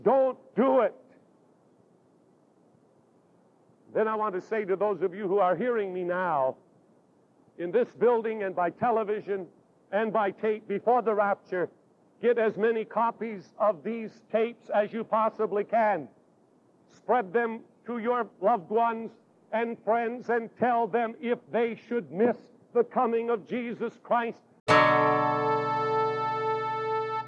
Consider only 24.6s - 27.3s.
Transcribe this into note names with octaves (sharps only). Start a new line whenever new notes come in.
B2 D3 F#3 A4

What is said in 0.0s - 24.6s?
Don't do it. Then I want to say to those of you who are hearing me now, in this building and by television and by tape before the rapture, get as many copies of these tapes as you possibly can. Spread them to your loved ones and friends and tell them if they should miss the coming of Jesus Christ,